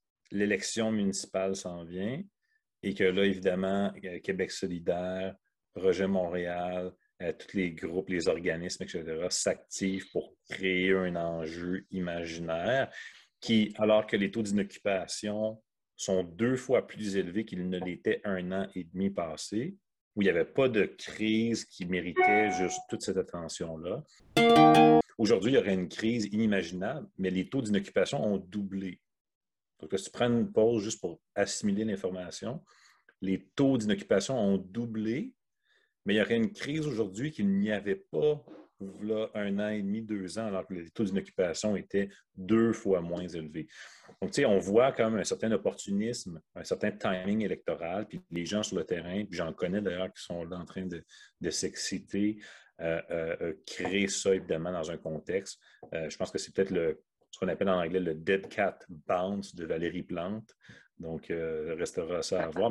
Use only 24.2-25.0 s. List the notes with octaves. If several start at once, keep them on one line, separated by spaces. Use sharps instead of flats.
A#3 F5
F5
D#3 G5
A#3 G#5